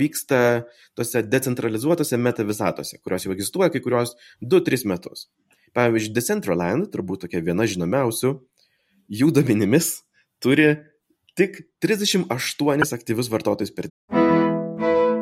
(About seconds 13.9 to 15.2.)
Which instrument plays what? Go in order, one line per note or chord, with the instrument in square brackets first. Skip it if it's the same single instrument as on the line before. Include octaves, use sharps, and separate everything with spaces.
[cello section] E3 G#3 B3 E4 B4
A3 E4 B4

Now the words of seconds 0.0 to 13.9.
vyksta tose decentralizuotose metavisatose, kurios jau egzistuoja kai kurios 2-3 metus. Pavyzdžiui, Decentraland, turbūt tokia viena žinomiausių, jų duomenimis turi tik 38 aktyvius vartotojus per